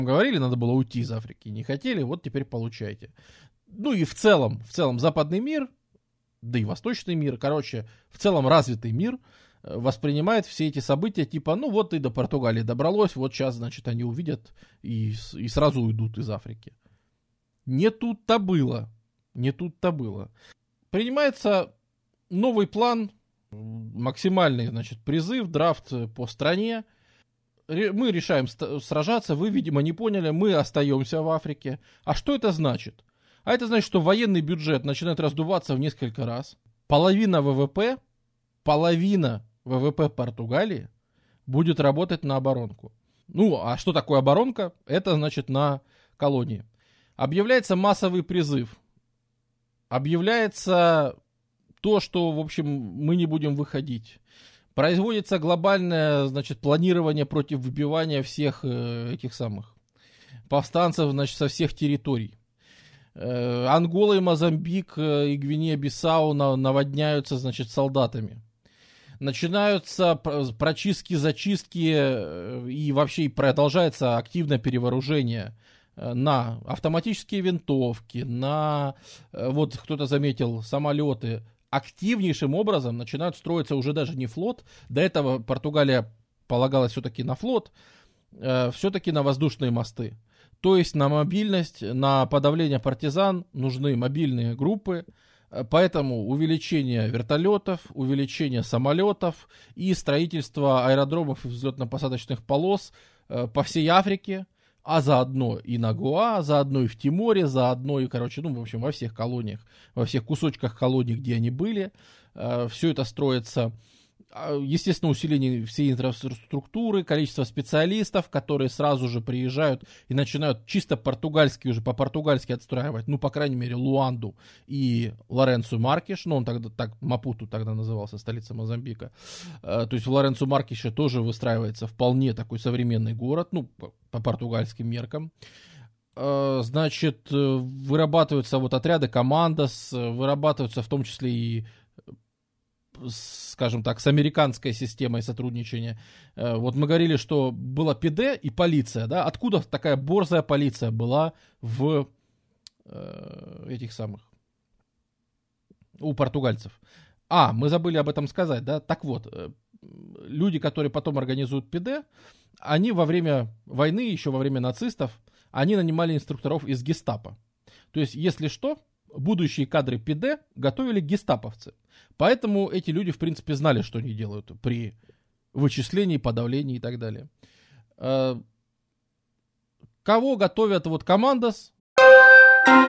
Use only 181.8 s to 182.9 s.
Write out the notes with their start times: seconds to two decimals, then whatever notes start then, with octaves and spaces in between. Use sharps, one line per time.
181.98 C5 G5 D#6
182.66 C4 F4 A#5 A#6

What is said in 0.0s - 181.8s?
говорили, надо было уйти из Африки, не хотели, вот теперь получайте. Ну и в целом, в целом западный мир, да и восточный мир, короче, в целом развитый мир э, воспринимает все эти события типа, ну вот и до Португалии добралось, вот сейчас, значит, они увидят и, и сразу уйдут из Африки. Не тут-то было. Не тут-то было. Принимается новый план, максимальный, значит, призыв, драфт по стране. Мы решаем сражаться, вы, видимо, не поняли, мы остаемся в Африке. А что это значит? А это значит, что военный бюджет начинает раздуваться в несколько раз. Половина ВВП, половина ВВП Португалии будет работать на оборонку. Ну, а что такое оборонка? Это значит на колонии. Объявляется массовый призыв. Объявляется то, что, в общем, мы не будем выходить. Производится глобальное, значит, планирование против выбивания всех э, этих самых повстанцев, значит, со всех территорий. Э, Ангола и Мозамбик э, и Гвинея-Бисау наводняются, значит, солдатами. начинаются прочистки, зачистки э, и вообще продолжается активное перевооружение на автоматические винтовки, на, вот кто-то заметил, самолеты. Активнейшим образом начинают строиться уже даже не флот. До этого Португалия полагалась все-таки на флот, все-таки на воздушные мосты. То есть на мобильность, на подавление партизан нужны мобильные группы, Поэтому увеличение вертолетов, увеличение самолетов и строительство аэродромов и взлетно-посадочных полос э, по всей Африке, а заодно и на Гоа, заодно и в Тиморе, заодно и, короче, ну, в общем, во всех колониях, во всех кусочках колоний, где они были. Э, Все это строится естественно, усиление всей инфраструктуры, количество специалистов, которые сразу же приезжают и начинают чисто португальски уже по-португальски отстраивать, ну, по крайней мере, Луанду и Лоренцу Маркиш, ну, он тогда так, Мапуту тогда назывался, столица Мозамбика. А, то есть в Лоренцу Маркише тоже выстраивается вполне такой современный город, ну, по португальским меркам а, значит, вырабатываются вот отряды командос, вырабатываются в том числе и скажем так, с американской системой сотрудничания. Э, вот мы говорили, что была ПД и полиция, да? Откуда такая борзая полиция была в э, этих самых у португальцев? А, мы забыли об этом сказать, да? Так вот, э, люди, которые потом организуют ПД, они во время войны, еще во время нацистов, они нанимали инструкторов из гестапо. То есть, если что, будущие кадры ПД готовили гестаповцы. Поэтому эти люди, в принципе, знали, что они делают при вычислении, подавлении и так далее. Э, кого готовят вот командос?